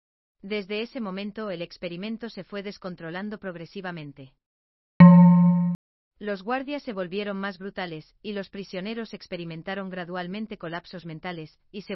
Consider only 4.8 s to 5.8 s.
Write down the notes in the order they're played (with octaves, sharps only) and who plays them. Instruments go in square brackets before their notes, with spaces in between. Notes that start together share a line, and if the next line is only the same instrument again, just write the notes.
[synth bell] F3